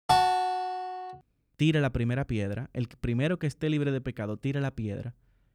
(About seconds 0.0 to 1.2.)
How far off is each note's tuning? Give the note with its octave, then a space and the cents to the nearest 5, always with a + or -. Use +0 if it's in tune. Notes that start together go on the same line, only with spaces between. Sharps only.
F#4 -10 A5 +5 C#6 +25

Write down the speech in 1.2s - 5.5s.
tire la primera piedra, el primero que esté libre de pecado, tire la piedra.